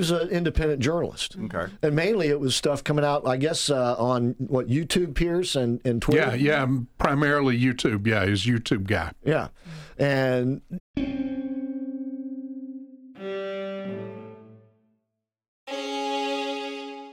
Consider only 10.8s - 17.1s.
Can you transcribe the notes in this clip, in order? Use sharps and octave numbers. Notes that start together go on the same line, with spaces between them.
C4 C#4
G3
A2
C#4 G#4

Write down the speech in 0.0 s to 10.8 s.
was an independent journalist. Okay. And mainly it was stuff coming out, I guess, uh, on what YouTube, Pierce, and, and Twitter. Yeah, yeah, primarily YouTube. Yeah, he's YouTube guy. Yeah, and